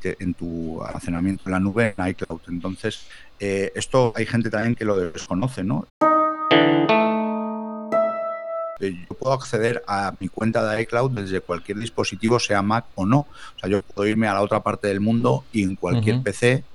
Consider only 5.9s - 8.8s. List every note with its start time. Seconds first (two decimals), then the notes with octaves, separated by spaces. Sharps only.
6.01 D#4
6.51 D3 E3
6.89 A3
7.92 E5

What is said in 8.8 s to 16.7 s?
Eh, yo puedo acceder a mi cuenta de iCloud desde cualquier dispositivo, sea Mac o no. O sea, yo puedo irme a la otra parte del mundo y en cualquier PC